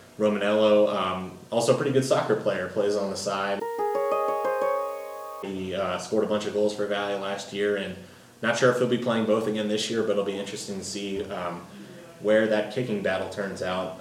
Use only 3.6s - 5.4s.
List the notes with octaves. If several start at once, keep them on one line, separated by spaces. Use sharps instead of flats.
A#4
G#4
C#5
D#5
C#5
C5
C#5